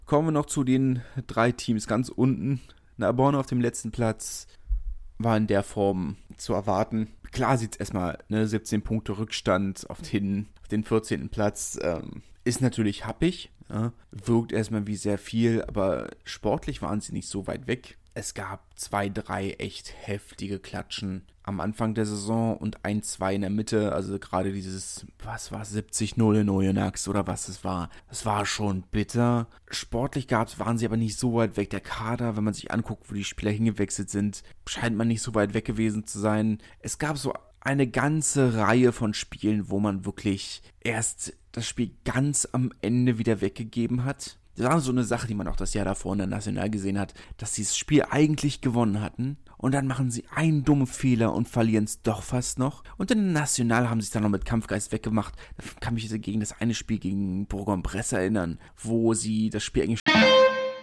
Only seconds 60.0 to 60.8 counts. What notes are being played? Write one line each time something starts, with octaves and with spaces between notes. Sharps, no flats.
D#4
A3
C5